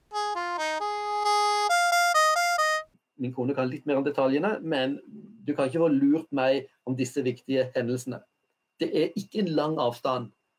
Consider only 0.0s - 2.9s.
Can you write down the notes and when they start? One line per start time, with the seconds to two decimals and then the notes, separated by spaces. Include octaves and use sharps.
0.14 G#4
0.35 F4
0.58 D#4
0.80 G#4
1.25 G#4
1.69 F5
1.92 F5
2.14 D#5
2.36 F5
2.58 D#5